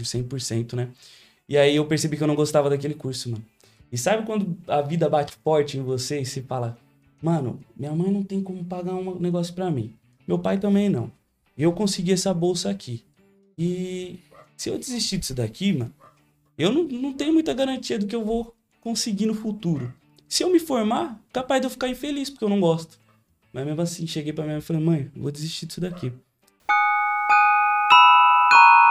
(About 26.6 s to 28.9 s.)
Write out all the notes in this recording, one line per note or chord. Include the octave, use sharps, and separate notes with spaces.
G#5 D#6 F#6 C#7
G#5 D#6 F#6 D#7
B5 E6 E7
A#5 C#6 F#6 D#7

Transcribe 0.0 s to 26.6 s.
100%, né? E aí eu percebi que eu não gostava daquele curso, mano. E sabe quando a vida bate forte em você e se fala, mano, minha mãe não tem como pagar um negócio para mim, meu pai também não. Eu consegui essa bolsa aqui. E se eu desistir disso daqui, mano, eu não, não tenho muita garantia do que eu vou conseguir no futuro. Se eu me formar, capaz de eu ficar infeliz porque eu não gosto. Mas mesmo assim, cheguei pra minha mãe e falei, mãe, vou desistir disso daqui.